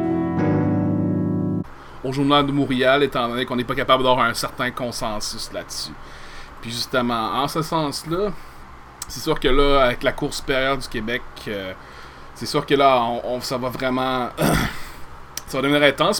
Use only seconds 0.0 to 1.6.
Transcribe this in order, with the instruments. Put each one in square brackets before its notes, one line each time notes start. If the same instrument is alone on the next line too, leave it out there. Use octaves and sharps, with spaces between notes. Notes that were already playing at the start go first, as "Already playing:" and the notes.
Already playing: [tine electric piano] F3 A3 C4 [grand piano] E4 F#4
[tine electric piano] G#2 D#3 F#3 B3 D4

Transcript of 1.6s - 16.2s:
au journal de Montréal, étant donné qu'on n'est pas capable d'avoir un certain consensus là-dessus. Puis justement, en ce sens-là, c'est sûr que là, avec la Cour supérieure du Québec, euh, c'est sûr que là, on, ça va vraiment. ça va devenir intense.